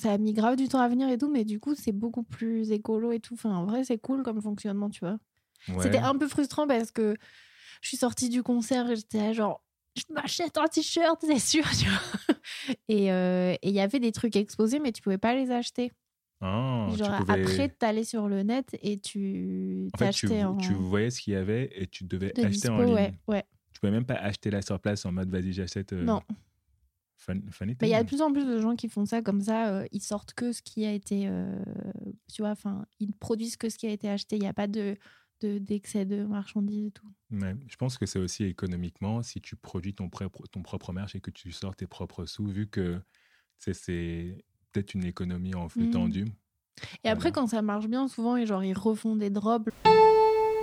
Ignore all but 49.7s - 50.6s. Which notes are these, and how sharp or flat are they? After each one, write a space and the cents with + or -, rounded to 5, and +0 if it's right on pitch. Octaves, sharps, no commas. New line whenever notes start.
A4 -10 A5 +0